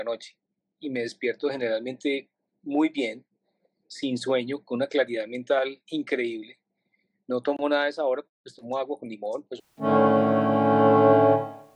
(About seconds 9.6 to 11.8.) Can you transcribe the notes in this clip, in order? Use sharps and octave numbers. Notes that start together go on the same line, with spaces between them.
A2 D3 D#3 A3 C#4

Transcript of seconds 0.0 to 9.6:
noche. Y me despierto generalmente muy bien, sin sueño, con una claridad mental increíble no tomo nada de esa hora, pues tomo agua con limón, pues